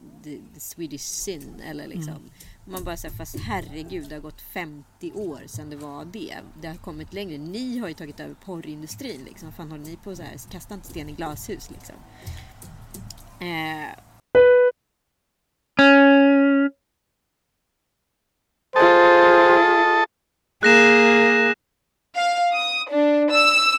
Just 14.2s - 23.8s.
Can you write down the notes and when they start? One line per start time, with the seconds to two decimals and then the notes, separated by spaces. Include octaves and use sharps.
14.35 B4
15.79 C#4
18.76 F4 G#4 A4 C5 D#5 A5
20.63 A#3 G#4 F#6 A#6 E7
22.15 F5
22.53 D#6
22.90 D4
23.31 E6